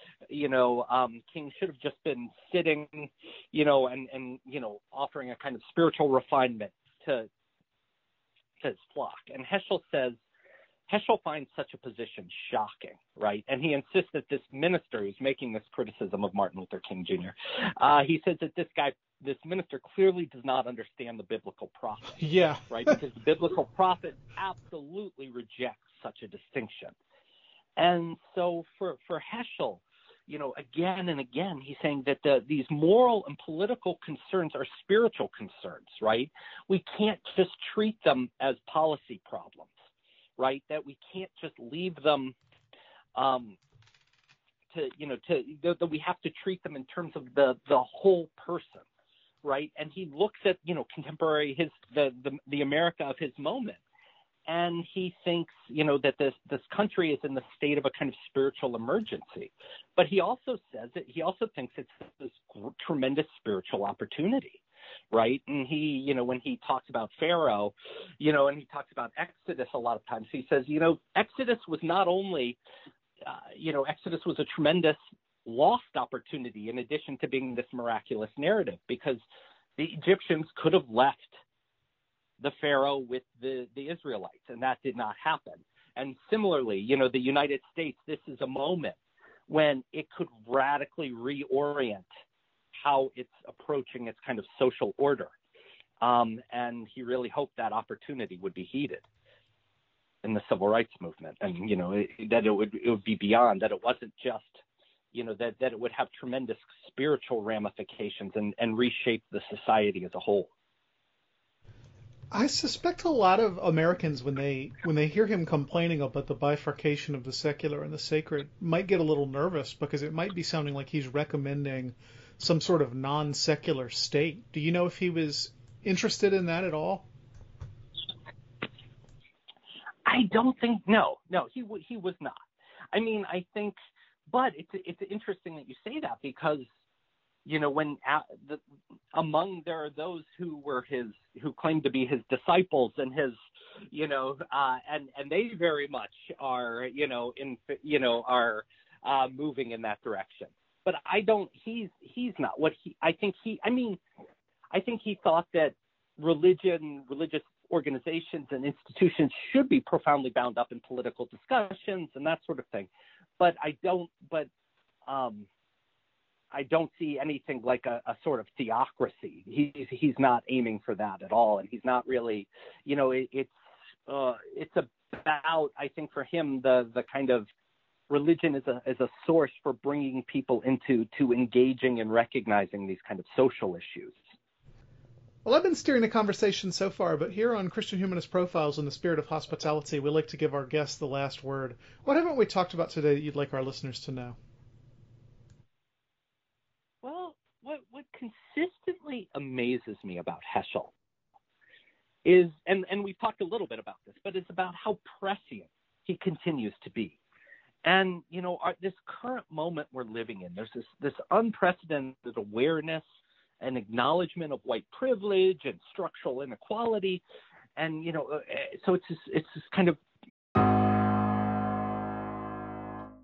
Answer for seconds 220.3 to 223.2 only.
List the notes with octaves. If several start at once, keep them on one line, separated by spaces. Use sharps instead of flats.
G#1 G#2 F#4 D#6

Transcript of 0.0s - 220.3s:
you know, um, King should have just been sitting, you know, and, and, you know, offering a kind of spiritual refinement to, to his flock. And Heschel says, Heschel finds such a position shocking, right? And he insists that this minister who's making this criticism of Martin Luther King Jr., uh, he says that this guy, this minister clearly does not understand the biblical prophet. Yeah. right? Because the biblical prophet absolutely rejects such a distinction. And so for, for Heschel, you know, again and again, he's saying that the, these moral and political concerns are spiritual concerns, right? We can't just treat them as policy problems, right? That we can't just leave them um, to, you know, to that we have to treat them in terms of the the whole person, right? And he looks at, you know, contemporary his the the, the America of his moment, and he thinks, you know, that this this country is in the state of a kind of spiritual emergency. But he also says that he also thinks it's this tremendous spiritual opportunity, right? And he, you know, when he talks about Pharaoh, you know, and he talks about Exodus a lot of times, he says, you know, Exodus was not only, uh, you know, Exodus was a tremendous lost opportunity in addition to being this miraculous narrative because the Egyptians could have left the Pharaoh with the, the Israelites, and that did not happen. And similarly, you know, the United States, this is a moment when it could radically reorient how it's approaching its kind of social order. Um, and he really hoped that opportunity would be heeded in the civil rights movement, and you know it, that it would it would be beyond that. It wasn't just you know that that it would have tremendous spiritual ramifications and and reshape the society as a whole. I suspect a lot of Americans when they when they hear him complaining about the bifurcation of the secular and the sacred might get a little nervous because it might be sounding like he's recommending some sort of non-secular state. Do you know if he was interested in that at all? I don't think no, no, he he was not. I mean, I think, but it's it's interesting that you say that because you know when uh, the, among there are those who were his who claimed to be his disciples and his you know uh and and they very much are you know in you know are uh moving in that direction but i don't he's he's not. What he i think he i mean i think he thought that religion religious organizations and institutions should be profoundly bound up in political discussions and that sort of thing. But i don't but um I don't see anything like a, a sort of theocracy. He's he's not aiming for that at all, and he's not really, you know, it, it's uh, it's about I think for him the the kind of religion is a is a source for bringing people into to engaging and recognizing these kind of social issues. Well, I've been steering the conversation so far, but here on Christian Humanist Profiles in the Spirit of Hospitality, we like to give our guests the last word. What haven't we talked about today that you'd like our listeners to know? Well, what what consistently amazes me about Heschel is, and and we've talked a little bit about this, but it's about how prescient he continues to be. And you know, our, this current moment we're living in, there's this this unprecedented awareness and acknowledgement of white privilege and structural inequality, and you know, uh, so it's this, it's this kind of